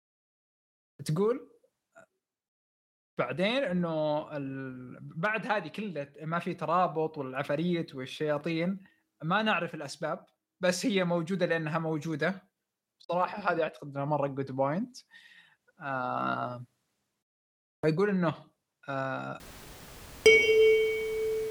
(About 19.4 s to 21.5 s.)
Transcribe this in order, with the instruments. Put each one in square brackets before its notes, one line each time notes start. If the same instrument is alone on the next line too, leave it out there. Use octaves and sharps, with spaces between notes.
[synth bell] A4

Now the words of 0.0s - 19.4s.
تقول؟ بعدين إنه ال... بعد هذه كلها ما في ترابط والعفاريت والشياطين ما نعرف الأسباب بس هي موجودة لأنها موجودة. صراحة هذه أعتقد إنها مرة good point آه... يقول إنه آه...